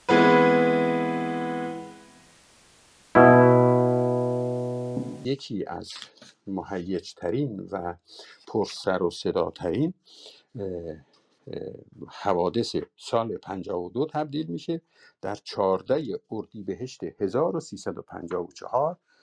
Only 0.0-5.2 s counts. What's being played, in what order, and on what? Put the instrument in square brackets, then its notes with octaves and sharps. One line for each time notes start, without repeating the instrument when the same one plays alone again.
[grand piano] E3 G#3 B3 C4 B4
[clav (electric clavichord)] B2 E4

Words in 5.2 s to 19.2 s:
یکی از مهیجترین و پرسر و صداترین حوادث سال 52 تبدیل میشه. در 14 اردیبهشت 1354